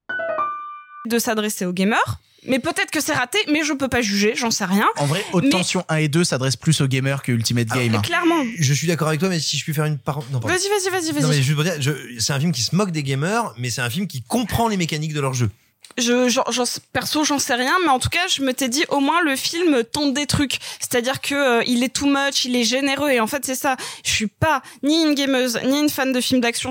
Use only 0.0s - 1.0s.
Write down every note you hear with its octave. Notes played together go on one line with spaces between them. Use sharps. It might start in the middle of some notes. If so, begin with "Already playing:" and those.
F#6
E5
D#5
D6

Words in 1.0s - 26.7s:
de s'adresser aux gamers, mais peut-être que c'est raté, mais je peux pas juger, j'en sais rien. En vrai, Haute Mais- Tension 1 et 2 s'adressent plus aux gamers que Ultimate Game. hein. Clairement. Je suis d'accord avec toi, mais si je puis faire une parenthèse. Non, pardon. Vas-y, vas-y, vas-y, Non, mais vas-y. juste pour dire, je- c'est un film qui se moque des gamers, mais c'est un film qui comprend les mécaniques de leur jeu. Je, j'en- perso, j'en sais rien, mais en tout cas, je me t'ai dit, au moins, le film tente des trucs. C'est-à-dire que euh, il est too much, il est généreux, et en fait, c'est ça. Je suis pas ni une gameuse, ni une fan de films d'action.